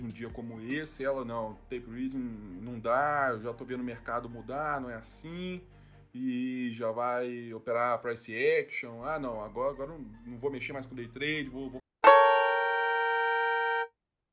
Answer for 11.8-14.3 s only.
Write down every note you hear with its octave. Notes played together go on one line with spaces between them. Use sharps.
A4 A#4 C#5 G5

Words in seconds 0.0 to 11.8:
um dia como esse, ela não, tape reading não dá, já tô vendo o mercado mudar, não é assim e já vai operar price action. Ah, não, agora, agora não, não vou mexer mais com day trade, vou, vou